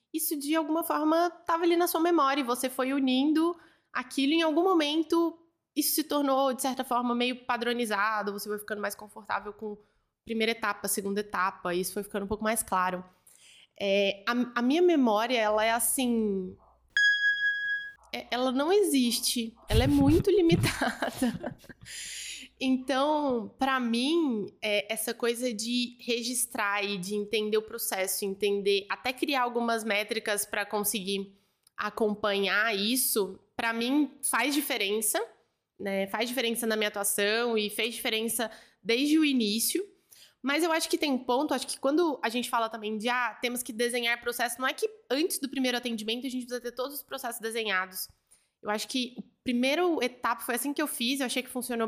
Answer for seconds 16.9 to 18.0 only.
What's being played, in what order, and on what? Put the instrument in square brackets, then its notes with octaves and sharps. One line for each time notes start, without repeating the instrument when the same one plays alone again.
[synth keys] G#6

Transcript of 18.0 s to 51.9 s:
ela não existe, ela é muito limitada. Então, para mim, é, essa coisa de registrar e de entender o processo, entender, até criar algumas métricas para conseguir acompanhar isso, para mim faz diferença, né? Faz diferença na minha atuação e fez diferença desde o início. Mas eu acho que tem um ponto, acho que quando a gente fala também de ah, temos que desenhar processo, não é que antes do primeiro atendimento a gente precisa ter todos os processos desenhados. Eu acho que o primeiro etapa foi assim que eu fiz, eu achei que funcionou